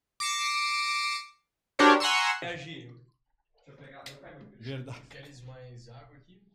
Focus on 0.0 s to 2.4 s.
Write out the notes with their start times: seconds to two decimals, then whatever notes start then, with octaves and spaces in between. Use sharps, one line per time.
0.20 D6 A#6 C7 C#7 E7
1.79 D4 F#4 G4 A#4 C5 C#5
2.00 F#5 G#5 A#5 C6 C#6 E6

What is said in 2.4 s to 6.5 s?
Eu reagi. Deixa eu pegar, eu pego. Verdade. Queres mais água aqui?